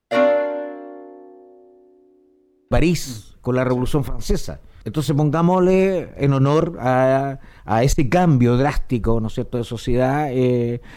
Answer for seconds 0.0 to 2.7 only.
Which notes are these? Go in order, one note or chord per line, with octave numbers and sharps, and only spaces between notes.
C4 D4 F#4 A#4 D5 F5